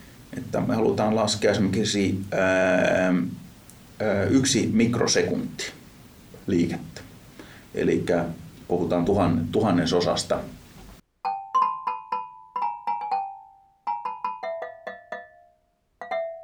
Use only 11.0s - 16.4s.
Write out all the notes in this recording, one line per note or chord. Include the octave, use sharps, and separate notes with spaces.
G5 A5
C6
A5 B5
A5 B5
A5 B5
B5
G#5 A#5
G#5 A#5
G#5
G5 A5
G#5 A#5
A5 B5
A5 B5
E5 F#5
D#5 F5
D#5 F5
D#5 F5
F5
E5 F#5